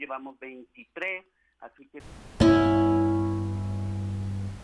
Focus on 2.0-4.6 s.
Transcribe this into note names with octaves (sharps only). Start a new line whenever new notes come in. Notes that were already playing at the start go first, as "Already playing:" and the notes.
G2 B3 C#4 E4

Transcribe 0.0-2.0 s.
llevamos 23, así que